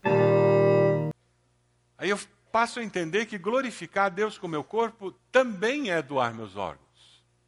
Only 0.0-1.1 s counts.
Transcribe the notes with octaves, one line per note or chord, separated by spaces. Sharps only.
A#2 D#3 G3 A#3 A5